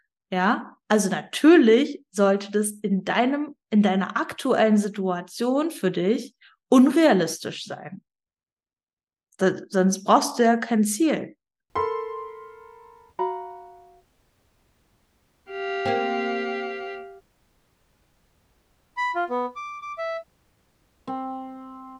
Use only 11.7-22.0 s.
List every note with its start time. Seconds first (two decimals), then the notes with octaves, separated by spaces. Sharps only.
11.75 A4 A#4 B5 C6
13.19 F#4 F5 A#5 B5
15.51 G4 F5
15.86 A#3 C4
18.97 B5
19.15 F4
19.30 B3
19.56 D6
19.82 D6
19.98 E5
21.07 C4